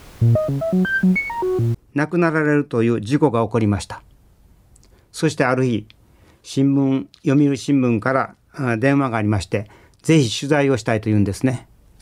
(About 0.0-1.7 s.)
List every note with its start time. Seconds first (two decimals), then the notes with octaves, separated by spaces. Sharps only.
0.21 A#2
0.35 D#5
0.48 C#3
0.61 E5
0.73 F#3
0.85 G6
1.03 F#3
1.16 C#7
1.30 A#5
1.42 F#4
1.59 A#2